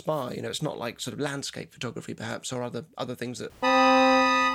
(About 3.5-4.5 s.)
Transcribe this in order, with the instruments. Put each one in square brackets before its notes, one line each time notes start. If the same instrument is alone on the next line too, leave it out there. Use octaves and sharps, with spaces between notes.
[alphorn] C4 [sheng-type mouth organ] A5 B5 D#6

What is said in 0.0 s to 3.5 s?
by. You know, it's not like sort of landscape photography, perhaps, or other other things that